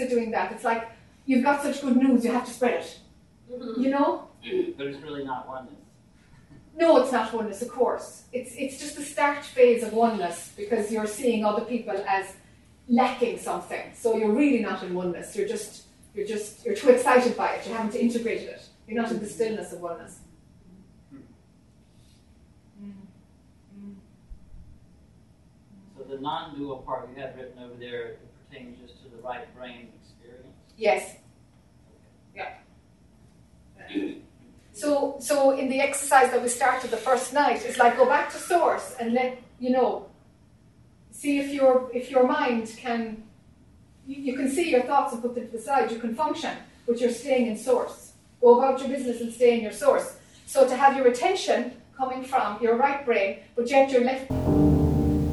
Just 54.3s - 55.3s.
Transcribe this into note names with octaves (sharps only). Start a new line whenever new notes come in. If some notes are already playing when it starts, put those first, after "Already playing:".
Already playing: F1
D#2 D3 G3
F1
D#2 D3 G3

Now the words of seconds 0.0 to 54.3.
of doing that. It's like you've got such good news, you have to spread it. Mm-hmm. You know. But it's really not oneness. No, it's not oneness, of course. It's it's just the start phase of oneness because you're seeing other people as lacking something. So you're really not in oneness. You're just you're just you're too excited by it. You haven't integrated it. You're not in the stillness of oneness. So the non-dual part you have written over there pertains just to the right brain experience. Yes. Yeah. So so in the exercise that we started the first night, it's like go back to source and let you know. See if your if your mind can you, you can see your thoughts and put them to the side. You can function, but you're staying in source. Go about your business and stay in your source. So to have your attention coming from your right brain, but yet your left